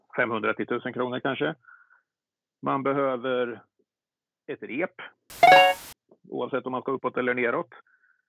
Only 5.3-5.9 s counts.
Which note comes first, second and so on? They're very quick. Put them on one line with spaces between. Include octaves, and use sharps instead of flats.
F5 F#5 C#5 A#5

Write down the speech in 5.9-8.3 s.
oavsett om man ska uppåt eller neråt.